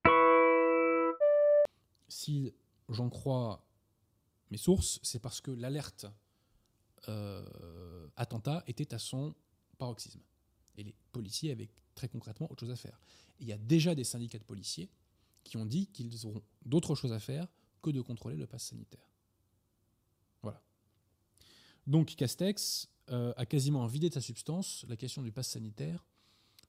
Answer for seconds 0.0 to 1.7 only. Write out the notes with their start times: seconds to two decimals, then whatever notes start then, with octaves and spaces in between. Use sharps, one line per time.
0.05 E4 B4 C#6
1.20 D5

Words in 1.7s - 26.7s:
Si j'en crois mes sources, c'est parce que l'alerte euh, attentat était à son paroxysme. Et les policiers avaient très concrètement autre chose à faire. il y a déjà des syndicats de policiers qui ont dit qu'ils auront d'autres choses à faire que de contrôler le pass sanitaire. Voilà. Donc Castex euh, a quasiment vidé de sa substance la question du pass sanitaire,